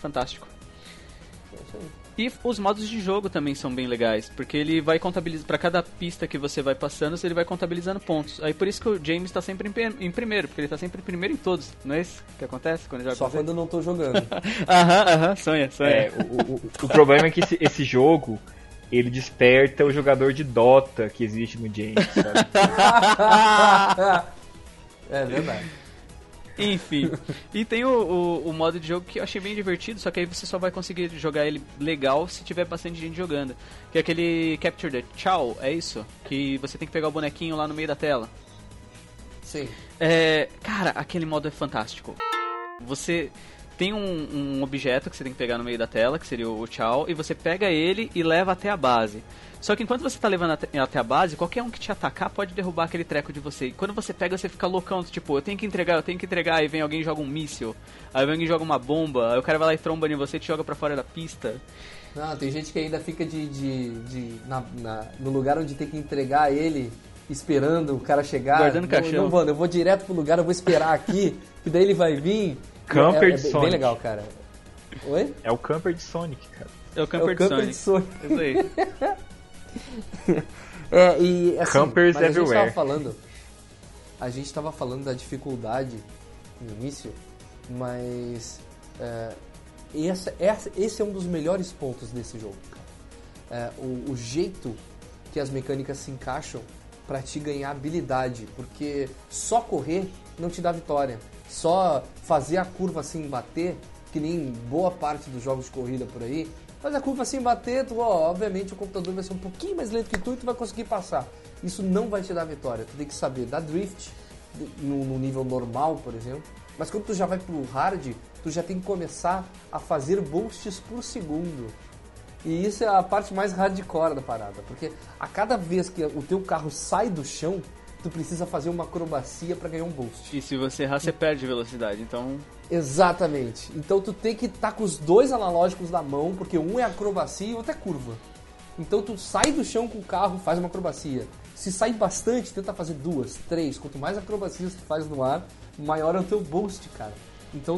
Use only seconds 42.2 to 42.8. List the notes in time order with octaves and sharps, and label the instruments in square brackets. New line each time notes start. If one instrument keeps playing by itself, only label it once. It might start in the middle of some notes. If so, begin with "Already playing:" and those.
Already playing: [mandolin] A4 A#4
F4